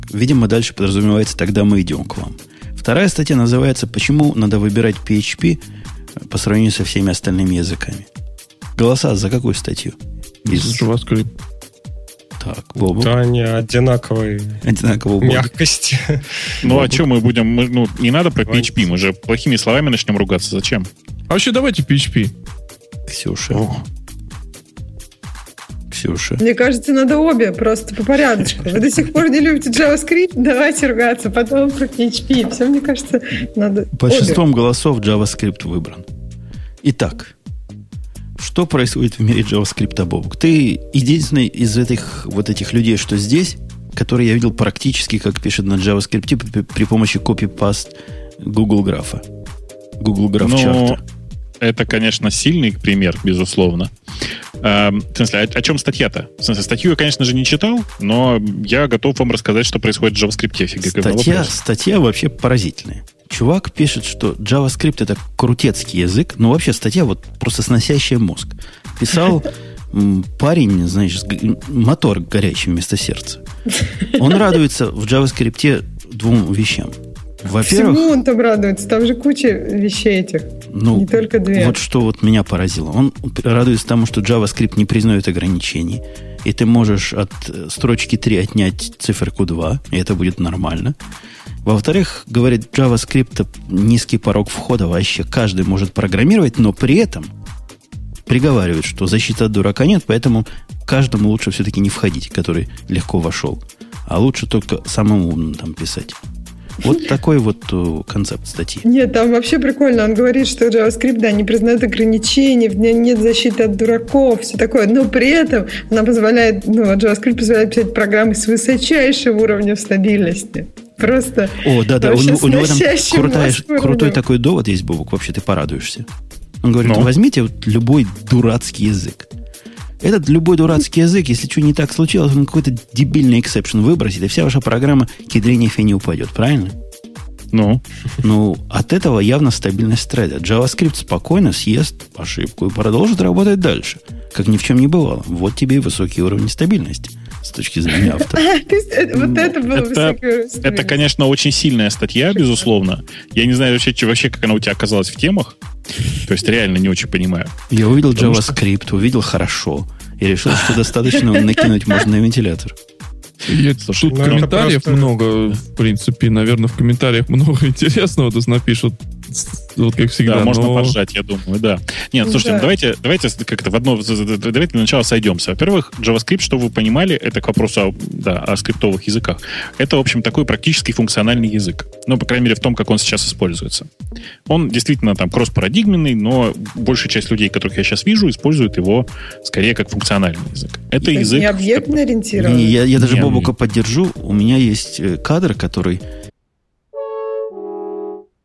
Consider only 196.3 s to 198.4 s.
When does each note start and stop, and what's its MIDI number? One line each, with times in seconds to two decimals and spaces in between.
196.95 197.47 69
196.95 197.47 73
197.52 198.18 55
197.52 198.18 64
197.52 198.18 66
197.52 198.18 68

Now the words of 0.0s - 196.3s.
Видимо, дальше подразумевается, тогда мы идем к вам. Вторая статья называется «Почему надо выбирать PHP по сравнению со всеми остальными языками». Голоса за какую статью? Из JavaScript. Так, Бобу. Да, они одинаковые. Одинакового мягкости. Ну, а что мы будем... Мы, ну, не надо про PHP, мы же плохими словами начнем ругаться. Зачем? А вообще давайте PHP. Ксюша. О. Ксюша. Мне кажется, надо обе, просто по порядочку. Вы до сих пор не любите JavaScript, давайте ругаться, потом про PHP. Все, мне кажется, надо Большинством обе. голосов JavaScript выбран. Итак, что происходит в мире JavaScript, Бобок? Ты единственный из этих вот этих людей, что здесь, который я видел практически, как пишет на JavaScript при, при помощи копипаст Google графа. Google граф чарта. Это, конечно, сильный пример, безусловно. Э, в смысле, о, о чем статья-то? В смысле, статью я, конечно же, не читал, но я готов вам рассказать, что происходит в JavaScript. Статья, статья вообще поразительная. Чувак пишет, что JavaScript это крутецкий язык, но вообще статья вот просто сносящая мозг. Писал парень, знаешь, мотор горячий вместо сердца. Он радуется в JavaScript двум вещам. Во-первых, Всему он там радуется, там же куча вещей этих, ну, не только две. Вот что вот меня поразило. Он радуется тому, что JavaScript не признает ограничений, и ты можешь от строчки 3 отнять циферку 2, и это будет нормально. Во-вторых, говорит, JavaScript низкий порог входа вообще. Каждый может программировать, но при этом приговаривает, что защиты от дурака нет, поэтому каждому лучше все-таки не входить, который легко вошел. А лучше только самому умным там писать. Вот такой вот э, концепт статьи. Нет, там вообще прикольно. Он говорит, что JavaScript, да, не признает ограничений, в нем нет защиты от дураков, все такое. Но при этом она позволяет, ну, JavaScript позволяет писать программы с высочайшим уровнем стабильности. Просто О, да, да, у, у него там крутая, крутой такой довод есть, Бобок, вообще ты порадуешься. Он говорит, ну? возьмите вот любой дурацкий язык. Этот любой дурацкий язык, если что не так случилось, он какой-то дебильный эксепшн выбросит, и вся ваша программа к ядрене фени упадет, правильно? Ну? Ну, от этого явно стабильность стреда. JavaScript спокойно съест ошибку и продолжит работать дальше, как ни в чем не бывало. Вот тебе и высокий уровень стабильности с точки зрения автора. Вот это было Это, конечно, очень сильная статья, безусловно. Я не знаю вообще, вообще, как она у тебя оказалась в темах. То есть реально не очень понимаю. Я увидел JavaScript, увидел хорошо. И решил, что достаточно накинуть можно на вентилятор. И Слушай, тут ну, комментариев просто... много, в принципе. Наверное, в комментариях много интересного. Есть напишут вот как всегда. Да, можно но... поржать, я думаю, да. Нет, ну, слушайте, да. давайте, давайте как-то в одно, давайте для начала сойдемся. Во-первых, JavaScript, что вы понимали, это к вопросу о, да, о скриптовых языках. Это, в общем, такой практически функциональный язык. Ну, по крайней мере, в том, как он сейчас используется. Он действительно там кросс-парадигменный, но большая часть людей, которых я сейчас вижу, используют его скорее как функциональный язык. Это, это язык... Не объектно ориентированный. Не, я, я даже Бобука поддержу. У меня есть э, кадр, который